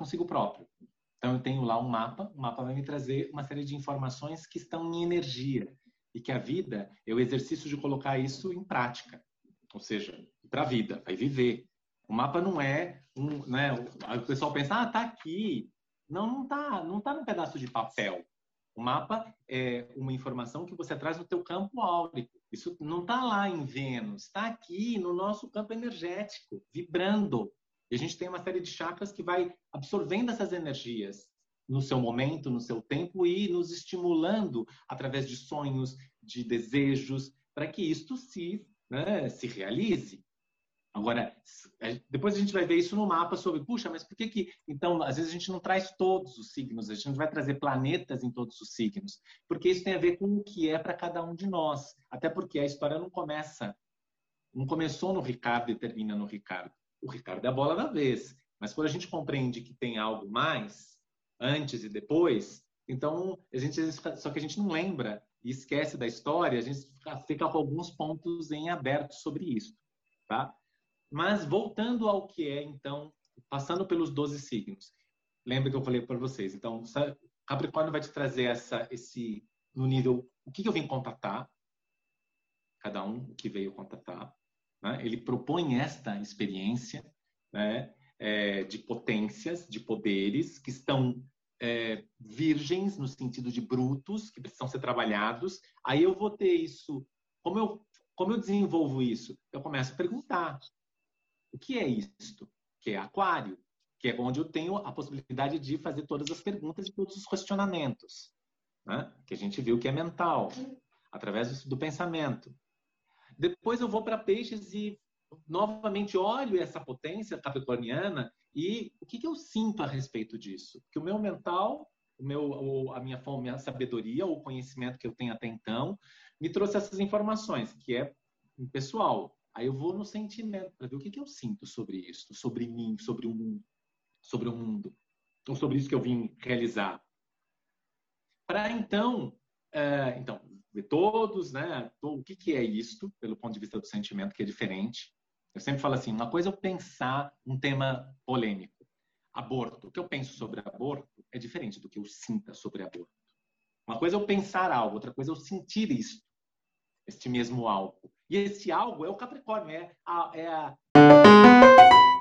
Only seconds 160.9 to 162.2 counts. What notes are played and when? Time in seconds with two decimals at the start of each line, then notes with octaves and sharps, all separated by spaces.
160.95 D3
161.10 D4
161.24 G#3
161.44 B3
161.62 C5
161.78 F#5
161.91 B5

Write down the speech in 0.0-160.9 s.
consigo próprio. Então, eu tenho lá um mapa, o mapa vai me trazer uma série de informações que estão em energia e que a vida é o exercício de colocar isso em prática, ou seja, para a vida, vai viver. O mapa não é um, né? O pessoal pensa, ah, tá aqui. Não, não tá, não tá num pedaço de papel. O mapa é uma informação que você traz no teu campo áurico. Isso não está lá em Vênus, está aqui no nosso campo energético, vibrando. E a gente tem uma série de chakras que vai absorvendo essas energias no seu momento, no seu tempo e nos estimulando através de sonhos, de desejos, para que isto se, né, se realize. Agora, depois a gente vai ver isso no mapa sobre, puxa, mas por que que, então, às vezes a gente não traz todos os signos, a gente não vai trazer planetas em todos os signos, porque isso tem a ver com o que é para cada um de nós, até porque a história não começa, não começou no Ricardo e termina no Ricardo. O Ricardo é a bola da vez, mas quando a gente compreende que tem algo mais, antes e depois, então a gente só que a gente não lembra e esquece da história, a gente fica com alguns pontos em aberto sobre isso, tá? Mas voltando ao que é, então, passando pelos 12 signos. Lembra que eu falei para vocês? Então, Capricórnio vai te trazer essa, esse no nível o que, eu vim contatar, cada um que veio contatar. Né? Ele propõe esta experiência né? É, de potências, de poderes que estão é, virgens no sentido de brutos, que precisam ser trabalhados. Aí eu vou ter isso. Como eu, como eu desenvolvo isso? Eu começo a perguntar. O que é isto? Que é aquário, que é onde eu tenho a possibilidade de fazer todas as perguntas e todos os questionamentos, né? que a gente viu que é mental, através do pensamento. Depois eu vou para peixes e novamente olho essa potência capricorniana e o que, que eu sinto a respeito disso? Que o meu mental, o meu, a minha, a minha sabedoria, o conhecimento que eu tenho até então, me trouxe essas informações, que é pessoal. Aí eu vou no sentimento para ver o que, que eu sinto sobre isso, sobre mim, sobre o mundo, sobre o mundo, ou sobre isso que eu vim realizar. Para então, é, então todos, né? O que, que é isto, pelo ponto de vista do sentimento, que é diferente. Eu sempre falo assim, uma coisa é eu pensar um tema polêmico, aborto. O que eu penso sobre aborto é diferente do que eu sinta sobre aborto. Uma coisa é eu pensar algo, outra coisa é eu sentir isso, este mesmo algo. E esse algo é o Capricórnio, é, a, é, a,